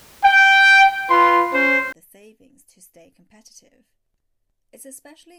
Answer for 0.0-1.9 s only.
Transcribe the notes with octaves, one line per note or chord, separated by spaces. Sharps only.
G5
F4 B4 C6
C#4 C5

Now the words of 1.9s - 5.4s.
the savings to stay competitive. It's especially